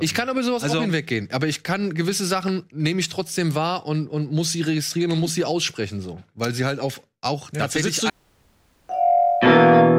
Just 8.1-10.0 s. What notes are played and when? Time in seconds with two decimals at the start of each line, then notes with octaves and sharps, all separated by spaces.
8.89 D5 F5 F#5
9.43 B2 E3 A#3